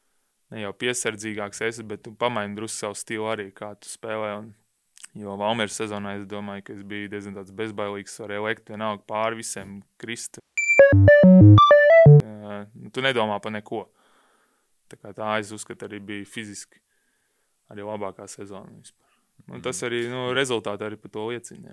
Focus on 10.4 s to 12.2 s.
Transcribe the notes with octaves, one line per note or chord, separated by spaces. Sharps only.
D7
C#5
G2
D5
F#3
G#2
D6
D5
E5
D3